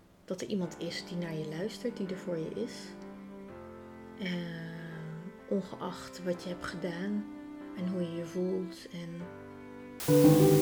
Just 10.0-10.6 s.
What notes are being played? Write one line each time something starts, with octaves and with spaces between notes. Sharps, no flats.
D3 B4
G#1
G4